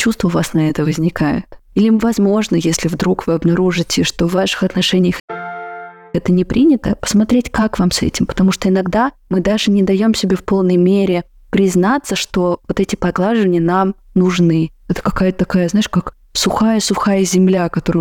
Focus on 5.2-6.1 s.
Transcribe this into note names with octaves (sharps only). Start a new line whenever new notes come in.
F3 A4 F5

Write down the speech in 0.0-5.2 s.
чувства у вас на это возникают. Или, возможно, если вдруг вы обнаружите, что в ваших отношениях